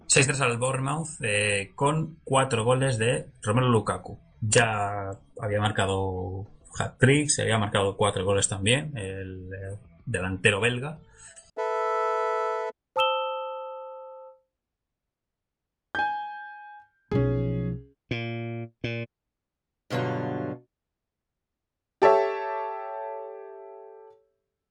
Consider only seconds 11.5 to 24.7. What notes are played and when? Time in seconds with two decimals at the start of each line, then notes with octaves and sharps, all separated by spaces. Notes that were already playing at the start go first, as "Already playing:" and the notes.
11.58 A4 B4 E5
12.96 C5 A5 D#6 E6 E7 G7
15.95 G#5 G6
17.11 B1 F3 C#4 G#4
18.11 A#2
18.84 A#2
19.90 G2 B2 D3 F#3 F4
22.02 G4 A4 C#5 E5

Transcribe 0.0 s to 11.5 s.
6-3 al Bournemouth eh, con 4 goles de Romelu Lukaku. Ya había marcado hat-trick, se había marcado 4 goles también, el eh, delantero belga.